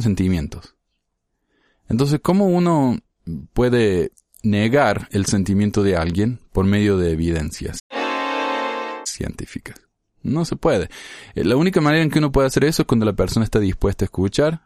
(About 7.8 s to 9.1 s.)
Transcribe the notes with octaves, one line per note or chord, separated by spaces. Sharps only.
A#3 C#4 D#4 F#4 A4 C5